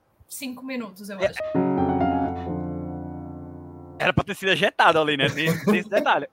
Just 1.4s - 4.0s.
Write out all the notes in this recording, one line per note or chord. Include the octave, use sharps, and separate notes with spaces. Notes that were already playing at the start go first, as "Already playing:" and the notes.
Already playing: D#5
C#3 F#3
F2 G5
F#5
C#3 F#3 F5
G#5
F2 F#5
D3 F3